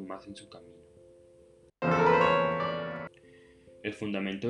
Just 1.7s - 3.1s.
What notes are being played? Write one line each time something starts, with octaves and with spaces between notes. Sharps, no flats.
E2 C#3 F3 C5
A4
A#4
B4
C5
C#5
D5